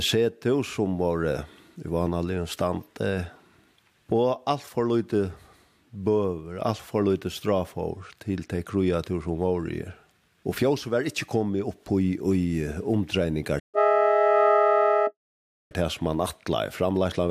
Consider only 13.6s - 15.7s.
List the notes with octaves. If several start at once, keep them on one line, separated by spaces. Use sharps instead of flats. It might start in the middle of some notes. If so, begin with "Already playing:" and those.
G#4 D#5 E5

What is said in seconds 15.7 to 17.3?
til som man atla. Framleisland